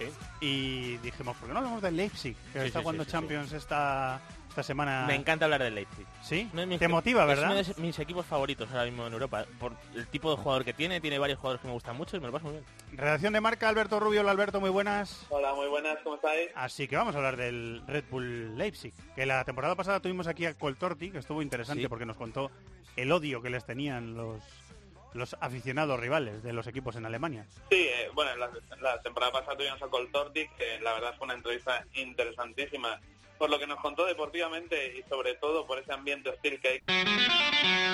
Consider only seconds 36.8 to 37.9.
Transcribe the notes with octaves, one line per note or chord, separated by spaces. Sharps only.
F#3
G#3
B3
F4
D4
D4
F#3